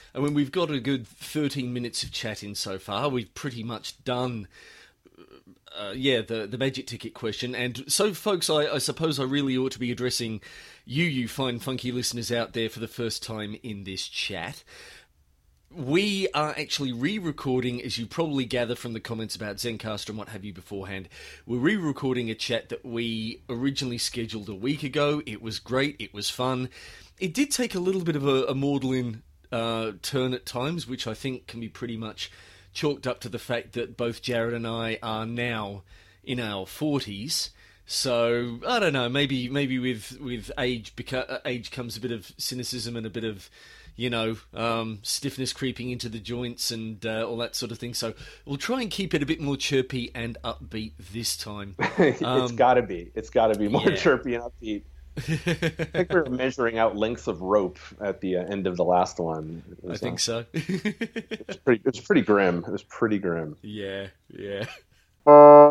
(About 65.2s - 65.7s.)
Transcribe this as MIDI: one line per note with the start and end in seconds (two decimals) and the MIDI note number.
65.27 65.64 50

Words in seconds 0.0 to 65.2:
I mean, we've got a good 13 minutes of chatting so far. We've pretty much done, uh, yeah, the, the magic ticket question. And so, folks, I, I, suppose I really ought to be addressing you, you fine, funky listeners out there for the first time in this chat. We are actually re recording, as you probably gather from the comments about Zencastr and what have you beforehand. We're re recording a chat that we originally scheduled a week ago. It was great, it was fun it did take a little bit of a, a maudlin uh, turn at times, which I think can be pretty much chalked up to the fact that both Jared and I are now in our forties. So I don't know. Maybe maybe with with age beca- uh, age comes a bit of cynicism and a bit of you know um, stiffness creeping into the joints and uh, all that sort of thing. So we'll try and keep it a bit more chirpy and upbeat this time. It's got to be. It's got to be more yeah. chirpy and upbeat. I think we were measuring out lengths of rope at the uh, end of the last one. I think uh, so. it, was pretty, pretty grim. It was pretty grim. Yeah, yeah.